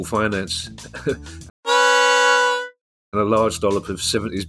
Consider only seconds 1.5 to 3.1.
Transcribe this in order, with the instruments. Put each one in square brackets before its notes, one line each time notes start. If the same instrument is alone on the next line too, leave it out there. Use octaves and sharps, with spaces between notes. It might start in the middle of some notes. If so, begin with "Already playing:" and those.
[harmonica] C#4 B4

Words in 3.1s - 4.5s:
a large dollop of 70s